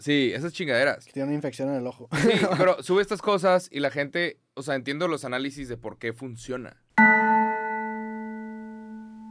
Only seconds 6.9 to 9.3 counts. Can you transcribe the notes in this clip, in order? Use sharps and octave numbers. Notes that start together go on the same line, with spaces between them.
A3 A5 F#6 B6